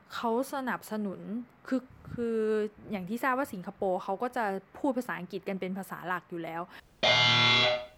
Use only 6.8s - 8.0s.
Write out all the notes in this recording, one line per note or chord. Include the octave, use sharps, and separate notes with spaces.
D#5 F#5